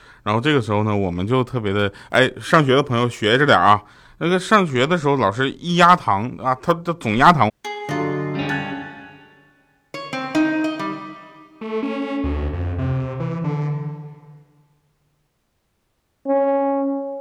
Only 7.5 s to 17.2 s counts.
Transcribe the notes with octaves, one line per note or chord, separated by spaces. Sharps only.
G#4
G2 D3 F#3 F4 A4 D#5
C#2 C#3 G3 C#4
A5 F#6 G#6
C#5
C4
D#4
D#5
G3
A3
C#4
D2
F2
C3
E3
D3
C#4